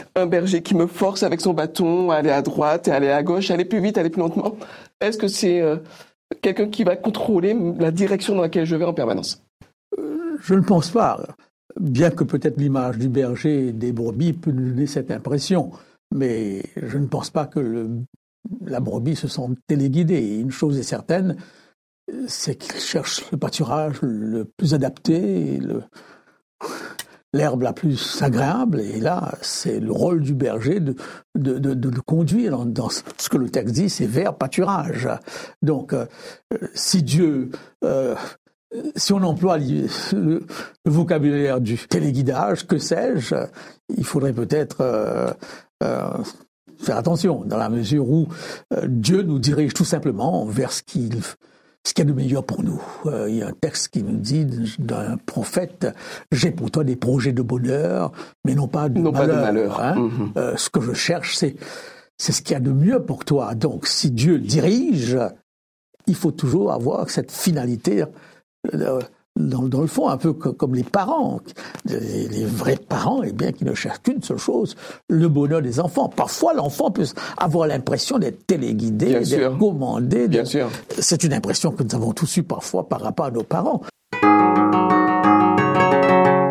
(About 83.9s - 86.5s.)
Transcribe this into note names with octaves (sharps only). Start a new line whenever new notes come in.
B4
G#2 G#4
F#3
G#2
F#3
G#2 F#4
F#3
G#2 G#4
F#3
C#3 C#5
F#3
C#5
C#3
E5
F#3
C#3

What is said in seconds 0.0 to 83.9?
un berger qui me force avec son bâton à aller à droite et aller à gauche, aller plus vite, aller plus lentement? Est-ce que c'est euh, quelqu'un qui va contrôler la direction dans laquelle je vais en permanence? Euh, Je ne pense pas, bien que peut-être l'image du berger et des brebis peut nous donner cette impression, mais je ne pense pas que le, la brebis se sente téléguidée. Une chose est certaine, c'est qu'il cherche le pâturage le plus adapté, l'herbe la plus agréable. Et là, c'est le rôle du berger de, le conduire dans, ce que le texte dit, c'est vers pâturage. Donc, euh, si Dieu, euh, si on emploie le, vocabulaire du téléguidage, que sais-je, il faudrait peut-être euh, faire attention, dans la mesure où Dieu nous dirige tout simplement vers ce qu'il ce qu'il y a de meilleur pour nous. Euh, il y a un texte qui nous dit d'un prophète, j'ai pour toi des projets de bonheur, mais non pas de non malheur. Pas de malheur. Hein. Mm-hmm. Euh, ce que je cherche, c'est c'est ce qu'il y a de mieux pour toi. Donc, si Dieu dirige, il faut toujours avoir cette finalité. Euh, dans, le fond, un peu comme les parents, les, vrais parents, eh bien, qui ne cherchent qu'une seule chose, le bonheur des enfants. Parfois, l'enfant peut avoir l'impression d'être téléguidé, d'être commandé. Bien sûr. C'est une impression que nous avons tous eu parfois par rapport à nos parents.